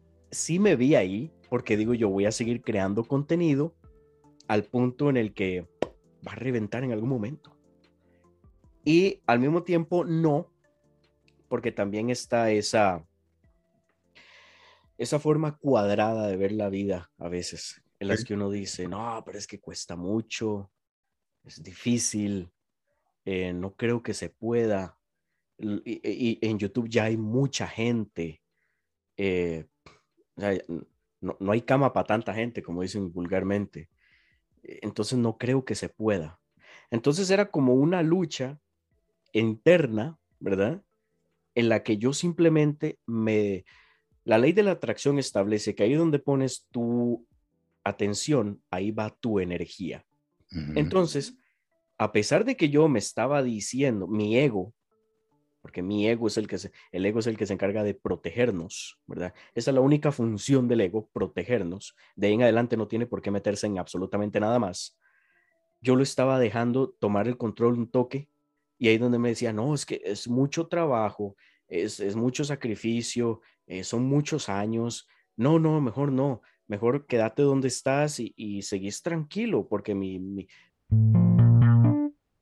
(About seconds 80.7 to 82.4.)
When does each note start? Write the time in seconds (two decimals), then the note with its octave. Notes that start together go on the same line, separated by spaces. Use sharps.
80.92 A2
81.14 F3
81.38 A#2
81.61 A#2
81.84 D4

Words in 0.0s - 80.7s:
sí me vi ahí porque digo, yo voy a seguir creando contenido al punto en el que va a reventar en algún momento. Y al mismo tiempo no, porque también está esa esa forma cuadrada de ver la vida a veces, en las que uno dice, no, pero es que cuesta mucho, es difícil, eh, no creo que se pueda. Y, en YouTube ya hay mucha gente. Eh, no, no, hay cama para tanta gente, como dicen vulgarmente. Entonces no creo que se pueda. Entonces era como una lucha interna, ¿verdad? En la que yo simplemente me... La ley de la atracción establece que ahí donde pones tu atención, ahí va tu energía. Entonces, a pesar de que yo me estaba diciendo, mi ego, porque mi ego es el que se, el ego es el que se encarga de protegernos, ¿verdad? Esa es la única función del ego, protegernos. De ahí en adelante no tiene por qué meterse en absolutamente nada más. Yo lo estaba dejando tomar el control un toque y ahí donde me decía, no, es que es mucho trabajo, es, es mucho sacrificio, eh, son muchos años. No, no, mejor no mejor quédate donde estás y, seguís tranquilo, porque mi,